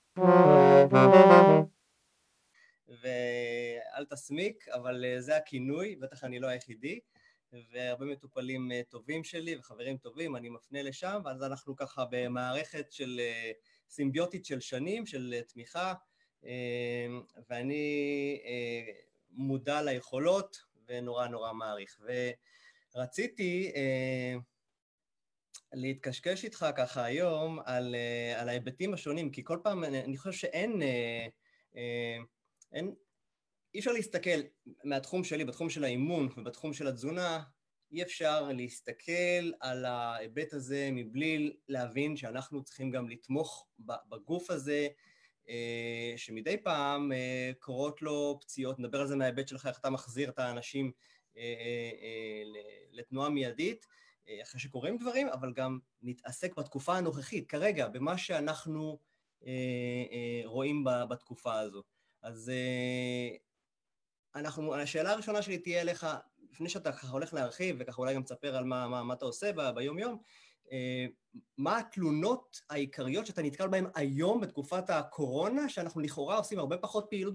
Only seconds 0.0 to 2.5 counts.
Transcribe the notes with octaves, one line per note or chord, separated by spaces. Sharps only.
F3 F#3
D3
C#3
C3 G3
F#3
F3
D#3